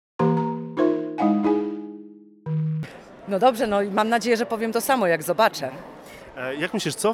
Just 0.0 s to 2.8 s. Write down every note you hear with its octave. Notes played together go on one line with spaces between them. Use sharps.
E3 A#3 G4 C5 A#5 C6
A#5
D#4 F4 A#4 C5 E5 C6
G#3 D#4 E4 F5 F#5 G#5
D#4 E4 G#4 G#5
D#3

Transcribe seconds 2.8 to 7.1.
No dobrze, no i mam nadzieję, że powiem to samo, jak zobaczę. E, jak myślisz, co